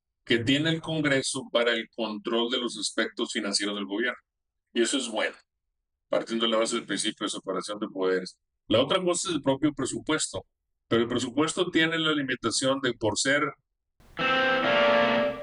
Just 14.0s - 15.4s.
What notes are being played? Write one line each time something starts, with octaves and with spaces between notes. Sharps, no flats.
E3 C4
C3 A3 A#3 D5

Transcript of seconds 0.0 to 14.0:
que tiene el Congreso para el control de los aspectos financieros del gobierno. Y eso es bueno, partiendo de la base del principio de separación de poderes. La otra cosa es el propio presupuesto, pero el presupuesto tiene la limitación de por ser